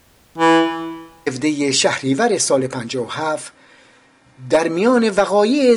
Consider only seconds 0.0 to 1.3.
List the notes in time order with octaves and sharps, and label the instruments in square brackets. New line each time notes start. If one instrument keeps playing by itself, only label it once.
[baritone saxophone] E3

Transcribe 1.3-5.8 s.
هفده شهریور سال 57 در میان وقایع